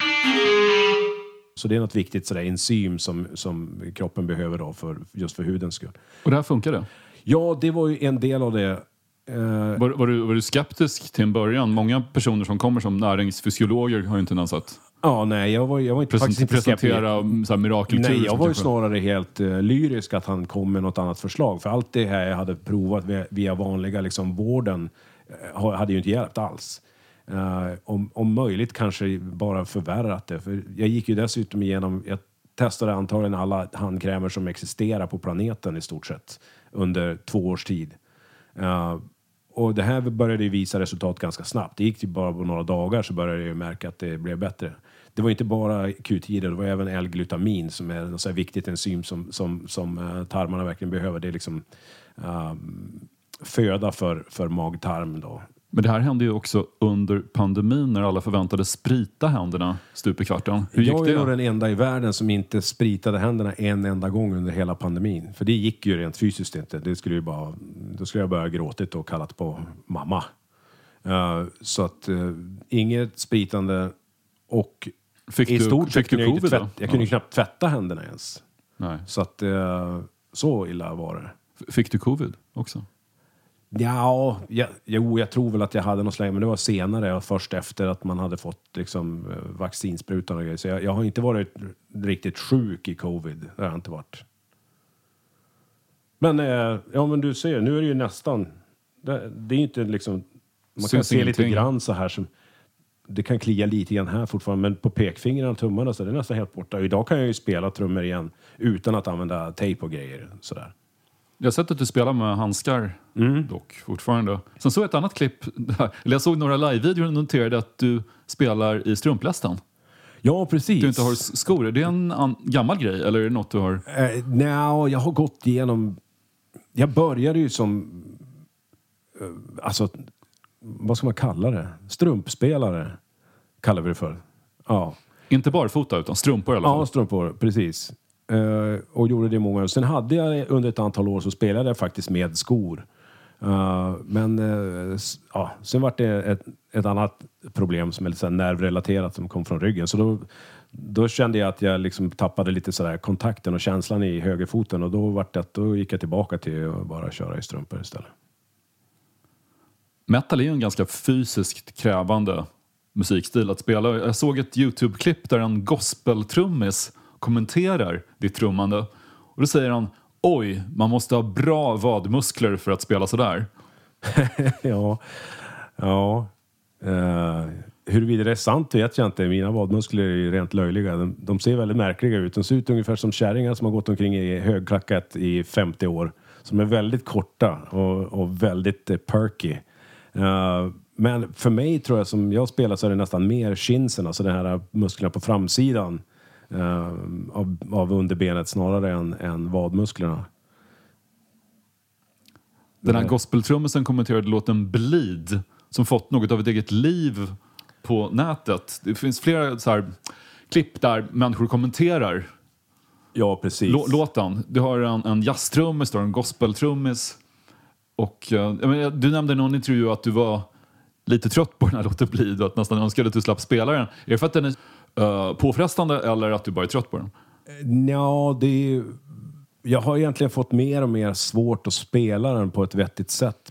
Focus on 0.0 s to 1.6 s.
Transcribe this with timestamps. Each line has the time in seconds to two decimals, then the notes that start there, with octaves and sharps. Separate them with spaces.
0.01 D4 D#4
0.23 A#3 C4
0.35 G#4
0.45 G#3
0.68 G3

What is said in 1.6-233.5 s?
Så det är något viktigt sådär, enzym som, som kroppen behöver då, för, just för hudens skull. Och det här funkar det? Ja, det var ju en del av det. Eh, Var, var, du, var du skeptisk till en början? Många personer som kommer som näringsfysiologer har ju en tendens att ja, nej, jag var, jag var inte, faktiskt inte skeptisk. presentera så här, mirakelkur. Nej, jag var ju kanske- snarare helt uh, lyrisk att han kom med något annat förslag. För allt det här jag hade provat via, via vanliga liksom, vården har- hade ju inte hjälpt alls. Uh, om, om möjligt kanske bara förvärrat det. För jag gick ju dessutom igenom, jag testade antagligen alla handkrämer som existerar på planeten i stort sett under två års tid. Uh, och det här började ju visa resultat ganska snabbt. Det gick ju bara på några dagar så började jag ju märka att det blev bättre. Det var inte bara Q10, det var även L-glutamin som är ett så här viktigt enzym som, som, som eh, tarmarna verkligen behöver. Det är liksom ehm, föda för, för mag-tarm då. Men det här hände ju också under pandemin när alla förväntades sprita händerna stup i kvarten. Hur gick jag det? är nog den enda i världen som inte spritade händerna en enda gång under hela pandemin. För det gick ju rent fysiskt inte. Det skulle ju bara, då skulle jag börja gråtit och kallat på mamma. Eh, så att uh, inget spritande och Fick i du- stort sett kunde jag, tvätt, jag kunde Ja. knappt tvätta händerna ens. Nej. Så att eh, så illa var det. Fick du covid också? Ja, ja, jo, jag tror väl att jag hade något slag, men det var senare och först efter att man hade fått liksom, eh, vaccinsprutan och grejer. Så jag, jag har inte varit riktigt sjuk i covid. Det har jag inte varit. Men, eh, ja men du ser, nu är det ju nästan... Det, det är inte liksom... Man kan Syns se lite ingenting. grann så här som... Det kan klia lite grann här fortfarande, men på pekfingrarna och tummarna så är det nästan helt borta. Och idag kan jag ju spela trummor igen utan att använda tejp och grejer. Sådär. Jag har sett att du spelar med handskar Mm. dock fortfarande. Sen såg jag ett annat klipp, där, eller jag såg några live-videor och noterade att du spelar i strumplästen. Ja, precis. Du inte har skor. Är det en gammal grej eller är det något du har? Eh, Nja, jag har gått igenom... Jag började ju som... eh, alltså, vad ska man kalla det? Strumpspelare kallar vi det för. Ja, Inte barfota utan strumpor i alla fall. ja strumpor, precis. Eh, och gjorde det i många år. Sen hade jag under ett antal år så spelade jag faktiskt med skor. Eh, men eh, ja, sen var det ett, ett annat problem som är lite nervrelaterat som kom från ryggen. Så då, då kände jag att jag liksom tappade lite sådär kontakten och känslan i högerfoten och då, var det att, då gick jag tillbaka till att bara köra i strumpor istället. Metal är ju en ganska fysiskt krävande musikstil att spela. Jag såg ett YouTube-klipp där en gospeltrummis kommenterar ditt trummande. Och då säger han Oj, man måste ha bra vadmuskler för att spela sådär. ja, ja. Uh, huruvida det är sant vet jag inte. Mina vadmuskler är ju rent löjliga. De, de ser väldigt märkliga ut. De ser ut ungefär som kärringar som har gått omkring i högklackat i 50 år. Som är väldigt korta och, och väldigt eh, perky. Uh, men för mig tror jag, som jag spelar, så är det nästan mer chinsen, alltså de här musklerna på framsidan av, av underbenet snarare än, än vadmusklerna. Den här gospeltrummisen kommenterade låten Bleed som fått något av ett eget liv på nätet. Det finns flera så här klipp där människor kommenterar Ja, precis. lå- låten. Du har en, en jazztrummis, du har en gospeltrummis. Och, eh, du nämnde i någon intervju att du var lite trött på den här låten Bleed och att nästan önskade att du slapp spela den. Är det för att den är Eh, påfrestande eller att du bara är trött på den? Eh, ja, det är ju... Jag har egentligen fått mer och mer svårt att spela den på ett vettigt sätt